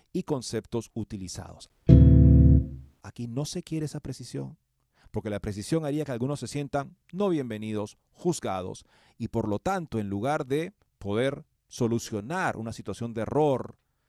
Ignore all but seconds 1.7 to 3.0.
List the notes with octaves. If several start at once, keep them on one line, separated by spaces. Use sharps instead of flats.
D2 A2 C3 E3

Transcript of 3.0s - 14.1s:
Aquí no se quiere esa precisión, porque la precisión haría que algunos se sientan no bienvenidos, juzgados, y por lo tanto, en lugar de poder solucionar una situación de error